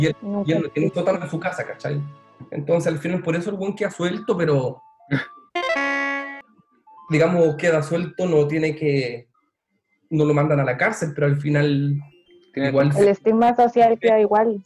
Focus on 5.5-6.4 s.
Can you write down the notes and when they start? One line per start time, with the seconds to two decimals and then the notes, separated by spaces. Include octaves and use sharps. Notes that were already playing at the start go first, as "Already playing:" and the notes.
5.56 F4
5.62 C5
5.69 E5
5.76 C#4